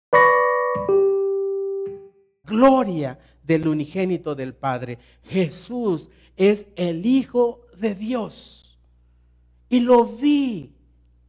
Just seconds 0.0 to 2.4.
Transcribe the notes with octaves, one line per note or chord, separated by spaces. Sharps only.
B4 D5 B5 C#6 A#6
G4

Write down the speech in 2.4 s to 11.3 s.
gloria del unigénito del Padre. Jesús es el Hijo de Dios. Y lo vi,